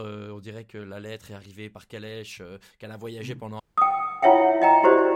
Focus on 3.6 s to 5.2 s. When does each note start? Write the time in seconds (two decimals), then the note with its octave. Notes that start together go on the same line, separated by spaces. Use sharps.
3.78 G5 D#6
4.22 E4 F4 C#5 E5 F#5 G5
4.62 D#5 G5 A#5
4.83 E4 F#4 G4 C5 D5